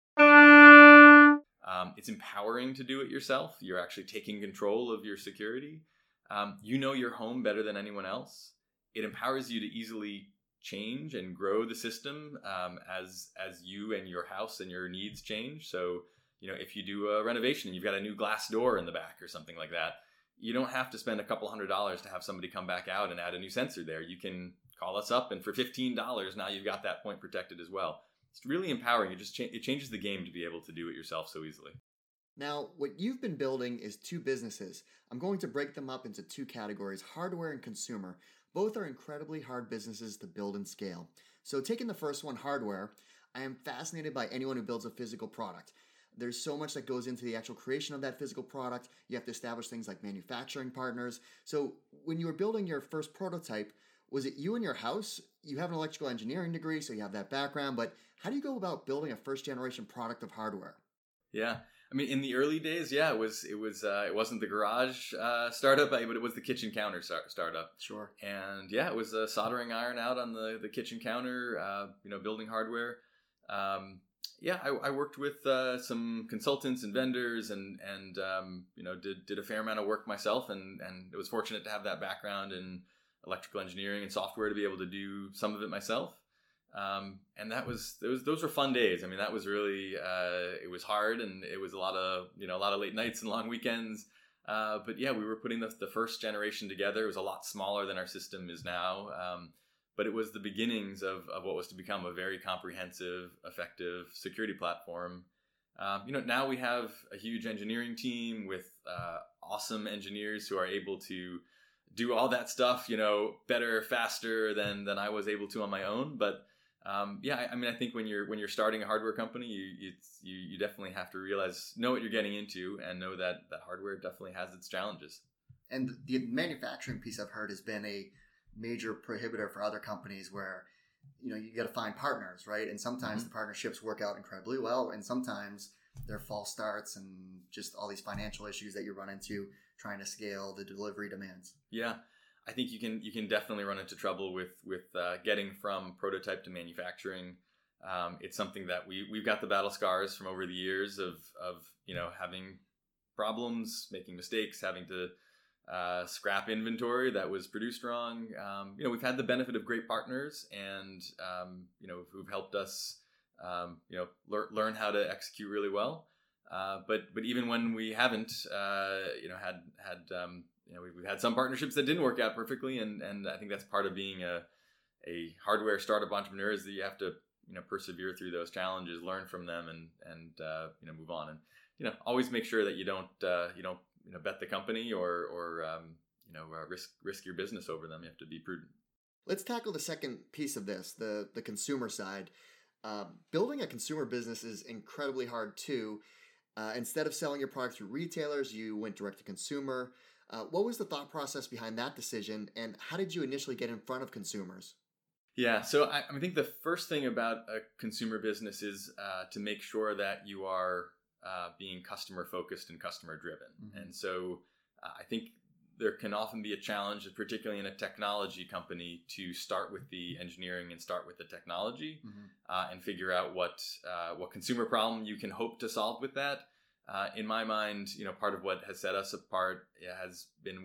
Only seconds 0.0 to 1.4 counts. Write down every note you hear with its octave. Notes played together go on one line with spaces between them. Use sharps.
D4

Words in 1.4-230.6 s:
Um, it's empowering to do it yourself. You're actually taking control of your security. Um, you know your home better than anyone else. It empowers you to easily change and grow the system um, as as you and your house and your needs change. So you know if you do a renovation and you've got a new glass door in the back or something like that, you don't have to spend a couple hundred dollars to have somebody come back out and add a new sensor there. You can call us up and for fifteen dollars now you've got that point protected as well. It's really empowering. It just cha- it changes the game to be able to do it yourself so easily. Now, what you've been building is two businesses. I'm going to break them up into two categories hardware and consumer. Both are incredibly hard businesses to build and scale. So, taking the first one, hardware, I am fascinated by anyone who builds a physical product. There's so much that goes into the actual creation of that physical product. You have to establish things like manufacturing partners. So, when you were building your first prototype, was it you in your house? You have an electrical engineering degree, so you have that background, but how do you go about building a first generation product of hardware? Yeah. I mean, in the early days, yeah, it was it was uh, it wasn't the garage uh, startup, but it was the kitchen counter start- startup. Sure. And yeah, it was a soldering iron out on the the kitchen counter. Uh, you know, building hardware. Um, yeah, I, I, worked with uh, some consultants and vendors, and and um, you know did did a fair amount of work myself, and and it was fortunate to have that background in electrical engineering and software to be able to do some of it myself. Um, and that was those those were fun days. I mean, that was really uh, it was hard, and it was a lot of you know a lot of late nights and long weekends. Uh, but yeah, we were putting the, the first generation together. It was a lot smaller than our system is now, um, but it was the beginnings of, of what was to become a very comprehensive, effective security platform. Um, you know, now we have a huge engineering team with uh, awesome engineers who are able to do all that stuff, you know, better, faster than than I was able to on my own. But um, yeah, I, I, mean, I think when you're when you're starting a hardware company, you you you definitely have to realize know what you're getting into and know that that hardware definitely has its challenges. And the manufacturing piece I've heard has been a major prohibitor for other companies where you know you got to find partners, right? And sometimes mm-hmm. the partnerships work out incredibly well, and sometimes they're false starts and just all these financial issues that you run into trying to scale the delivery demands. Yeah. I think you can you can definitely run into trouble with with uh, getting from prototype to manufacturing. Um, it's something that we we've got the battle scars from over the years of of you know having problems, making mistakes, having to uh, scrap inventory that was produced wrong. Um, you know, we've had the benefit of great partners, and um, you know, who've helped us, um, you know, lear- learn how to execute really well. Uh, but but even when we haven't, uh, you know, had had um, you know, we've, we've had some partnerships that didn't work out perfectly, and and I think that's part of being a a hardware startup entrepreneur is that you have to you know persevere through those challenges, learn from them, and and uh, you know move on, and you know always make sure that you don't uh, you don't you know bet the company or or um, you know uh, risk risk your business over them. You have to be prudent. Let's tackle the second piece of this, the the consumer side. Uh, building a consumer business is incredibly hard too. Uh, instead of selling your product through retailers, you went direct to consumer. Uh, what was the thought process behind that decision, and how did you initially get in front of consumers? Yeah, so I, I think the first thing about a consumer business is uh, to make sure that you are uh, being customer focused and customer driven. Mm-hmm. And so uh, I think there can often be a challenge, particularly in a technology company, to start with the engineering and start with the technology mm-hmm. Uh, and figure out what uh, what consumer problem you can hope to solve with that uh, in my mind, you know, part of what has set us apart has been